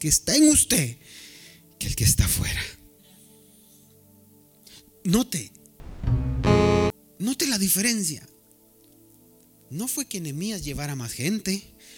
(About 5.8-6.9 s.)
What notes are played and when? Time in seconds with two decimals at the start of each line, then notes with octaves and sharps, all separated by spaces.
6.03 C2 B2
6.44 F2 B2 E3 G#3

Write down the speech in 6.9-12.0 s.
note la diferencia. No fue que Nehemías llevara más gente,